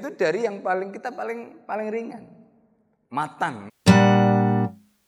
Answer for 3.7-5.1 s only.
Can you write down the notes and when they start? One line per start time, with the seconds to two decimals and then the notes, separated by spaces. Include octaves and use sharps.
3.86 A#2 G3 D4 F#5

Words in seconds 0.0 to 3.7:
itu dari yang paling kita paling paling ringan. Matan,